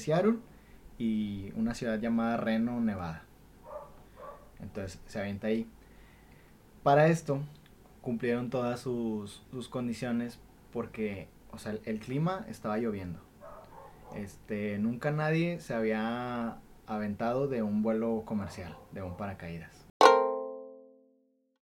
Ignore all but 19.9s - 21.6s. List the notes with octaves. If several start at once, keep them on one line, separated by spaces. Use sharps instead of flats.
A3 C4 A#4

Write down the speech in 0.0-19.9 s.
Seattle y una ciudad llamada Reno, Nevada. Entonces se avienta ahí. Para esto cumplieron todas sus, sus condiciones porque, o sea, el, el clima estaba lloviendo. Este, nunca nadie se había aventado de un vuelo comercial, de un paracaídas.